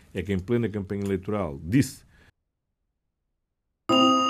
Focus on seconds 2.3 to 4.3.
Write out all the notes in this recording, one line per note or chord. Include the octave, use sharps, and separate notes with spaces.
C4 E4 D#6 F7